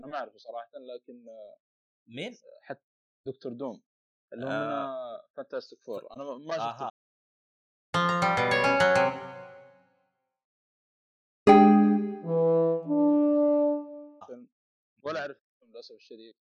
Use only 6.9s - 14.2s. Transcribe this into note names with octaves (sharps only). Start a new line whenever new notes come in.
F3
A#5
G3
B2
C#5
C#4
F#3
C3
G#3 D4 G4 G#4 G5
E3
D4